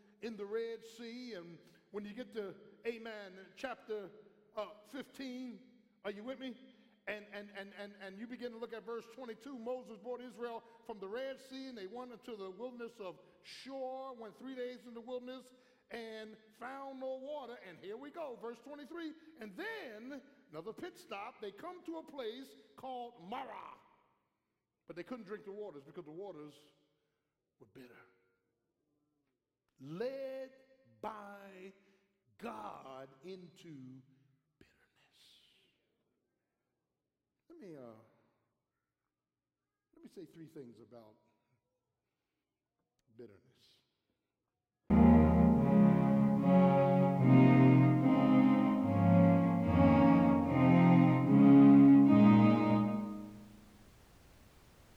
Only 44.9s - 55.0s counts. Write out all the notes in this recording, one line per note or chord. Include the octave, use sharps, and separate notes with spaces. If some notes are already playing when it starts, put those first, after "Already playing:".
Already playing: D#2 C#3 F3 G#3
C#3 F3 G#3
C#3 F#3 C#4
C3 F3 A#3 D#4
C#3 G#3 C4 D#4
G#2 F3 A#3 C#4
F2 D#3 A#3 C#4
C3 F3 C4 D#4
C#3 G#3 C#4
A#2 G#3 D#4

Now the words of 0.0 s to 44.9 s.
in the Red Sea. And when you get to, amen, chapter uh, 15, are you with me? And, and, and, and, and you begin to look at verse 22. Moses brought Israel from the Red Sea, and they went into the wilderness of Shur, went three days in the wilderness, and found no water. And here we go, verse 23. And then, another pit stop, they come to a place called Marah. But they couldn't drink the waters because the waters were bitter. Led by God into bitterness. Let me, uh, let me say three things about bitterness.